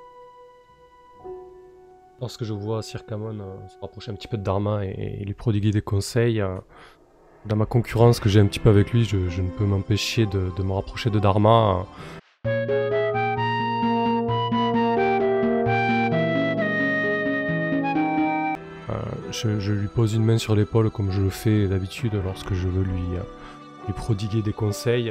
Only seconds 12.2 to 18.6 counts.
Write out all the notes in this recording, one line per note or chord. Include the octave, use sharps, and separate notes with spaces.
A#2 C#5
G#4 C#5
G#4 E5
A#2 G5
A#2 A#5
A#3
A#3
A#3
A#2 B5
A#3 B5
A#3 A#5
G4 G5
G4 E5
A#3
A#2 G5
A#3
E3 E5
C#4
G#3 D#5 E5
C#4
G#4
C#4
E3
C#4
G#5
D#4 G5
D#4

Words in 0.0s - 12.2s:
Lorsque je vois Sir Camon euh, se rapprocher un petit peu de Dharma et, et lui prodiguer des conseils, euh, dans ma concurrence que j'ai un petit peu avec lui, je, ne peux m'empêcher de, me rapprocher de Dharma.